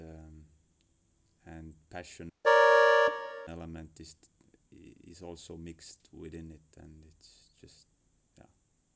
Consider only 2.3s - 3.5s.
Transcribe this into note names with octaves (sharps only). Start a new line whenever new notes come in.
A#4 C#5 D5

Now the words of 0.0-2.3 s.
um, and passion